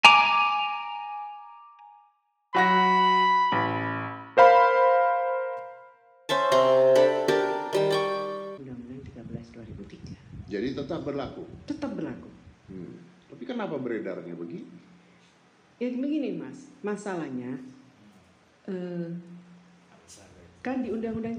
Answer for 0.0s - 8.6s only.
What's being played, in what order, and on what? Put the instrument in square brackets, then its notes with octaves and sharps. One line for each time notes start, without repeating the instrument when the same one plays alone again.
[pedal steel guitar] G#5 A#5 D6
[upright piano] F#3 F#4 A#6 [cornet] B5
[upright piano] A1
[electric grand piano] A#4 C5 F5 B5
[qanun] C#4 C5 E5 A5
C3 G4 A#5 C6
D4 G4 A4 B5
D4 G4 A#4 A5
D#3 G3 A5
D5 G5 C#6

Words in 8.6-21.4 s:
Undang-Undang 13 2003. Jadi tetap berlaku. Tetap berlaku. Hmm. Tapi kenapa beredarnya begini? Ya begini mas, masalahnya eh, kan di Undang-Undang